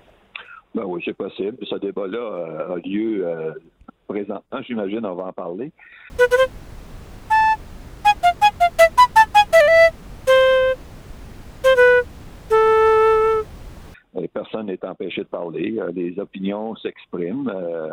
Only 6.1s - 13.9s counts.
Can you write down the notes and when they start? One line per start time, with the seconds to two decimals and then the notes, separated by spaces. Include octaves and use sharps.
6.19 B4
6.31 B4
6.37 C5
7.30 A5
8.05 G#5
8.23 F5
8.42 G#5
8.60 F5
8.79 E5
8.98 B5
9.16 A5
9.35 G#5
9.53 E5
9.61 D5
9.68 E5
10.27 C5
11.64 C5
11.76 B4
12.50 A4